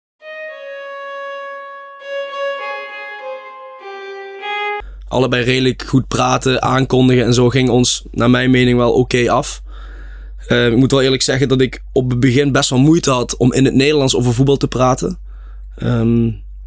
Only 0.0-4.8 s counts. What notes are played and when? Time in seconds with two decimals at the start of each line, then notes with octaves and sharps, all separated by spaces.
0.22 D#5
0.51 C#5
2.01 C#5
2.31 C#5
2.61 G#4
2.91 G#4
3.21 C5
3.81 G4
4.41 G#4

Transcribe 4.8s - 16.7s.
allebei redelijk goed praten, aankondigen en zo ging ons, naar mijn mening, wel oké af. Ehm, ik moet wel eerlijk zeggen dat ik op het begin best wel moeite had om in het Nederlands over voetbal te praten. Ehm,